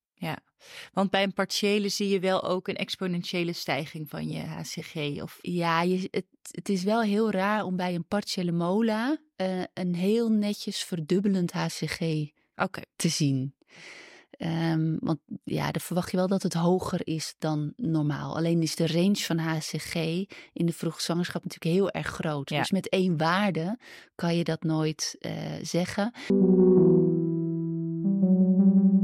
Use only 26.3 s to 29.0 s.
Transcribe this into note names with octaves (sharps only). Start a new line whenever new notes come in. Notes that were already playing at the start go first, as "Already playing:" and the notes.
Already playing: G3 B3 G4 B4
F#3 F#4
F#3 F#4
E3 E4
G3
F#3
F#3
G3
G3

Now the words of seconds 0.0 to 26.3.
Ja, want bij een partiële zie je wel ook een exponentiële stijging van je HCG. Of... Ja, je, het, het is wel heel raar om bij een partiële mola uh, een heel netjes verdubbelend HCG okay. te zien. Um, want ja, dan verwacht je wel dat het hoger is dan normaal. Alleen is de range van HCG in de vroege zwangerschap natuurlijk heel erg groot. Ja. Dus met één waarde kan je dat nooit uh, zeggen.